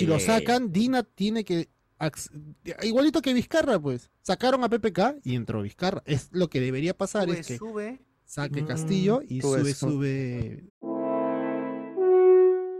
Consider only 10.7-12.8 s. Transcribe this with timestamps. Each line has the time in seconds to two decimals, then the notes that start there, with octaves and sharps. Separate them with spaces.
10.84 D#3 A3 C4 E4
11.97 F#4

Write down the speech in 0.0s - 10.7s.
que lo llegue. sacan, Dina tiene que... Igualito que Vizcarra, pues. Sacaron a PPK y entró Vizcarra. Es lo que debería pasar, Sube, es que sube. saque Mm. Castillo y Sube, sube,